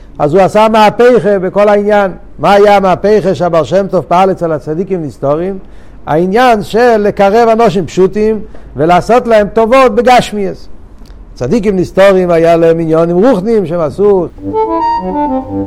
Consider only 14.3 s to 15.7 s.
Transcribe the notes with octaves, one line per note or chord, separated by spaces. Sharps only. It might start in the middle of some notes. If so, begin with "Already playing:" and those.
G2
A4
E4
A#5
F#3
D4
C4
G2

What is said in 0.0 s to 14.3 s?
אז הוא עשה מהפכה בכל העניין. מה היה המהפכה שהבעל שם טוב פעל אצל הצדיקים נסתורים? העניין של לקרב אנושים פשוטים ולעשות להם טובות בגשמיות. צדיקים נסתורים היה להם עניינים רוחניים שהם עשו